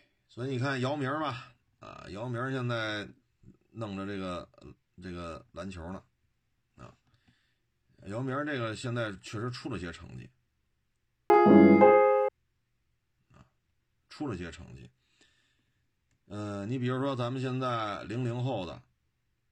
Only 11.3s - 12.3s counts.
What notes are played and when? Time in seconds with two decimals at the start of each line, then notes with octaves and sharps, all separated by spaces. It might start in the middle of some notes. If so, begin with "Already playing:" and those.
Already playing: F4 G#4
11.46 G2 E3 G#3 C#4
11.81 G#4 C5